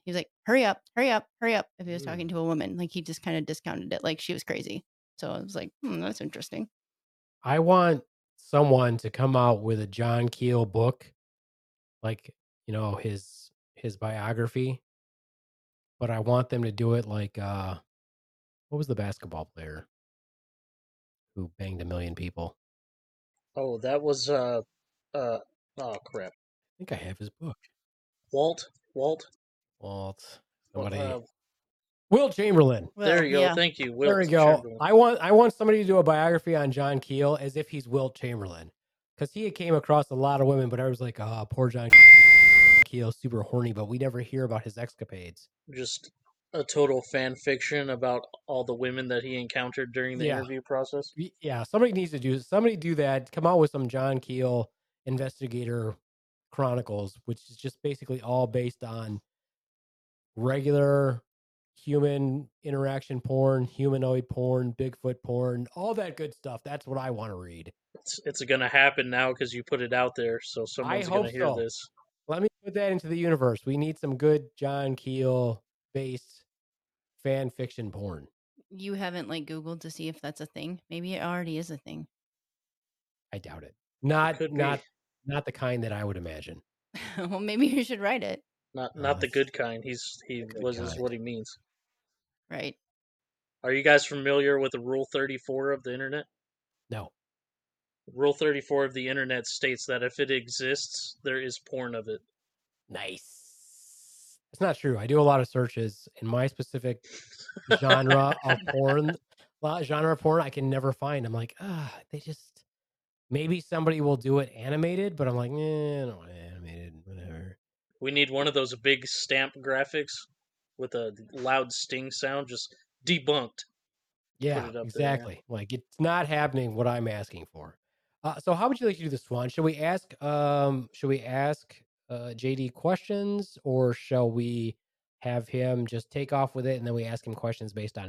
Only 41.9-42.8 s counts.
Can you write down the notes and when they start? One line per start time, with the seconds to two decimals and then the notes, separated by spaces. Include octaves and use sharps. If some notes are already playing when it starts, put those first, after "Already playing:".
41.93 C7